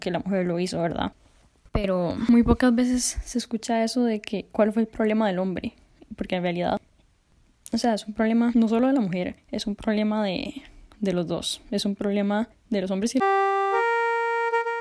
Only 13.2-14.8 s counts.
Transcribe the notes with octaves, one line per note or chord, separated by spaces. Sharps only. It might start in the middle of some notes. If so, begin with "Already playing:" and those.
Already playing: G4
A#4
A#4
A#4